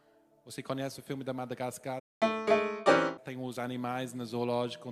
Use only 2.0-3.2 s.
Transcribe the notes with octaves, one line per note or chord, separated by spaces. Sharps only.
A3
G#3 A3
E3 C4 C#4 G4 A#4 D5